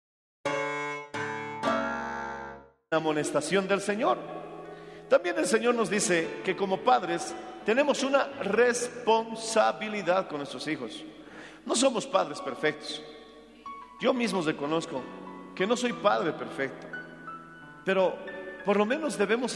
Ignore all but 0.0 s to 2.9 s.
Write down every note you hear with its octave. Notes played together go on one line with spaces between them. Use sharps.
D3 C#5
A2 D3
C#2 A#3 C#4 E5